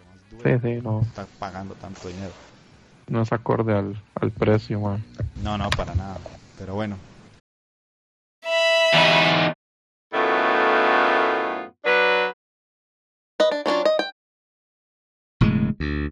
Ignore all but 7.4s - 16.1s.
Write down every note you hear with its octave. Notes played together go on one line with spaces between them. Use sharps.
E5 B5
E2 D#4
F#2 A2 D#3 A3 B3 F4
F#3 D4 B4
B4 D#5
D4
F#3 C#4 D4 F4
D#5
G5
E1 A2 C#3 G#3
D2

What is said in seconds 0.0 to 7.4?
más duele. Sí, sí, no, Estar pagando tanto dinero. no es acorde al, al precio, man. No, no, para nada. Pero bueno.